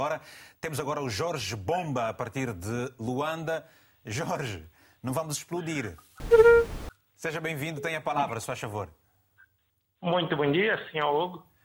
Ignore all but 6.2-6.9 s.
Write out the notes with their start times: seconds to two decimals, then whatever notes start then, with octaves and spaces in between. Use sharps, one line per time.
6.31 A#4
6.37 A4
6.43 A#4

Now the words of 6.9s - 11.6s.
Seja bem-vindo, tenha a palavra, se faz favor. Muito bom dia, senhor Hugo.